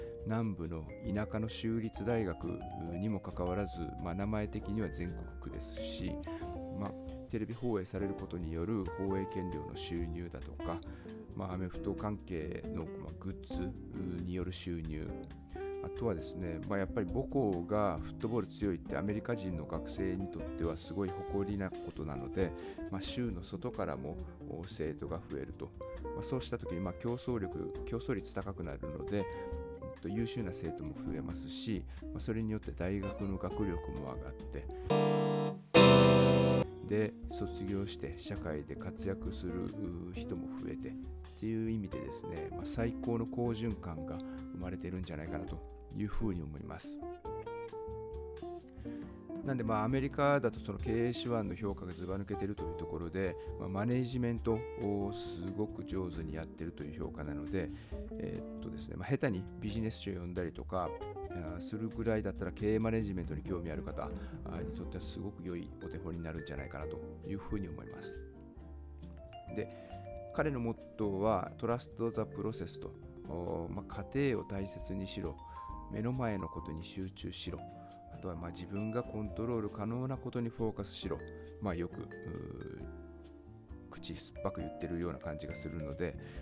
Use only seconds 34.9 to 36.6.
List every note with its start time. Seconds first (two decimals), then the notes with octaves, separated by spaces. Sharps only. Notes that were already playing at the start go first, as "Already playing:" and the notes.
Already playing: D3 G3 A#3 E4
35.75 E2 C3 E3 G3 C4